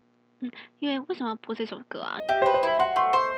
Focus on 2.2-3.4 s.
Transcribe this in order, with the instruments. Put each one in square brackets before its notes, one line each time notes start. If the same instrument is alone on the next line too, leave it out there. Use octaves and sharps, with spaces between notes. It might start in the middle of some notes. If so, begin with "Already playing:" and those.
Already playing: [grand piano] D#5
[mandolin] G4 [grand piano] E5
[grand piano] C5
[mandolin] B4
[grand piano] C5
[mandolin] E4 [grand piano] B5
[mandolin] F#4 [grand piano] C6
[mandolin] A3 [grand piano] C6
[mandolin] C5 [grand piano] C6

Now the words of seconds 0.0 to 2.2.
嗯，因为为什么要播这首歌啊？